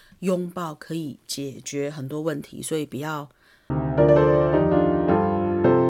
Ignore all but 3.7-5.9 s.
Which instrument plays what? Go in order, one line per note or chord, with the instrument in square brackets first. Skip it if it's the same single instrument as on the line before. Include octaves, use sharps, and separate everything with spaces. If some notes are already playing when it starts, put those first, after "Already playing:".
Already playing: [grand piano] D2 C3 D#3
D2 D3 F3 A#4 D5
D5
A4 C5
F2 D#3 D#4 G4
D4 F4
G2 F3 F4 A4
C3 F3 A4 C5